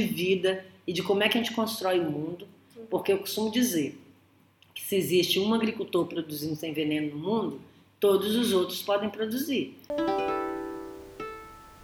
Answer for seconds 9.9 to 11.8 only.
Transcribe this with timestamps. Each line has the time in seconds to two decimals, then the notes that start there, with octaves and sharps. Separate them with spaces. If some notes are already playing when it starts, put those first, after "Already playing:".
Already playing: D4
9.98 E4
10.08 G4
10.18 B4
10.28 A4
11.20 A4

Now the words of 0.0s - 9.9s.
vida e de como é que a gente constrói o mundo, porque eu costumo dizer que se existe um agricultor produzindo sem veneno no mundo, todos os outros podem produzir.